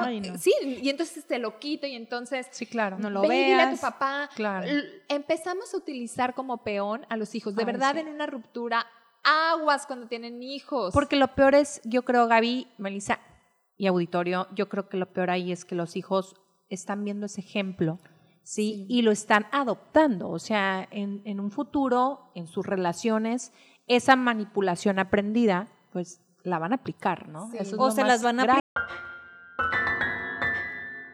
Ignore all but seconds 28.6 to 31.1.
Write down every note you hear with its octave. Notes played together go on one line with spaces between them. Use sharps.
F6 G6
E6 F#6
A6 B6
A6 B6
G#6 A#6
A6 B6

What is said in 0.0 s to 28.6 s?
Ay, no. Sí, y entonces te lo quito y entonces Sí, claro. No lo Ve y dile a tu veas. papá. Claro. Empezamos a utilizar como peón a los hijos. De Ay, verdad, sí. en una ruptura, aguas cuando tienen hijos. Porque lo peor es, yo creo, Gaby, Melissa y auditorio, yo creo que lo peor ahí es que los hijos están viendo ese ejemplo ¿sí? Y lo están adoptando. O sea, en, en un futuro, en sus relaciones, esa manipulación aprendida, pues la van a aplicar, ¿no? Sí. Eso es o se las van a grave.